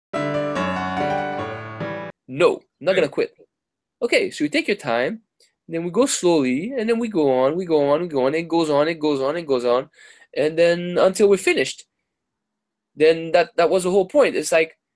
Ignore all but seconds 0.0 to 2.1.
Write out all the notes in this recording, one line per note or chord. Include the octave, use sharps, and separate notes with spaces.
D3 G3 E5
D5
F#2 C#5
F#5
D3 G3 F#5
G5
F#5
D5
A2 C#5
E3 G3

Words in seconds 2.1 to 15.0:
No, I'm not gonna quit. Okay, so you take your time, then we go slowly, and then we go on, we go on, we go on, it goes on, it goes on, it goes on, and then until we're finished. Then that that was the whole point. It's like,